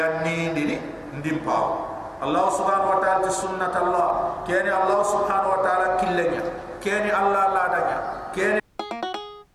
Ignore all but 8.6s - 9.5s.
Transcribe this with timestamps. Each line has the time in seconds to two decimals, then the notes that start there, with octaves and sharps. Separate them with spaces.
8.79 G#4
8.91 A#3
9.03 F#4
9.14 G#4